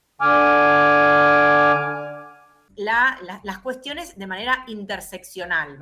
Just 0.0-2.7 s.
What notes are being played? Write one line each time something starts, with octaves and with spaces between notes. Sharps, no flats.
D3 G#5 D6 F6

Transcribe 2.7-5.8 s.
las cuestiones de manera interseccional,